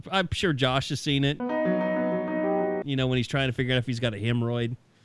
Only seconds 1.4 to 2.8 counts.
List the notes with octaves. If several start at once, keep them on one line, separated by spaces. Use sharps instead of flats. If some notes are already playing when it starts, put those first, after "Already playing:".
Already playing: B3
D#4
F#3
D#4
B3
F#3
D#4
G4
F#3